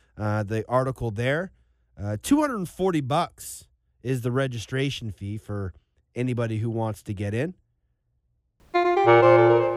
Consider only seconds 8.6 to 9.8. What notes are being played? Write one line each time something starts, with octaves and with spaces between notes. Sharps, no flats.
F4
F4
G4
A#2 A#4
A#2 C5
A4
A#4
C5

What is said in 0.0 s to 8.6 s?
uh, the article there. Uh, 240 bucks is the registration fee for anybody who wants to get in.